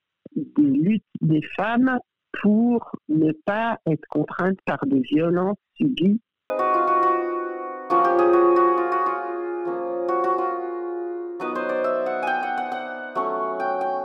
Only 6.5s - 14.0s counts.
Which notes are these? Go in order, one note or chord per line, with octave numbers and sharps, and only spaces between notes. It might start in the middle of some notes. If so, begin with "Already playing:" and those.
Already playing: G#3 C4 D#4 B4
F#4
F4
F#4
F#4
F3 A#3 C#4 F4 F#4
G4
G#4
F#4
F#4
F4
F#4
F4
F3 A#3 C#4
F#4
F#4
F4
F#3 B3 D#4 B4
C5
D5
E5
F#5
G5 G#5
F#5
F#5
F#5
F#3 A3 C#4
G5
G5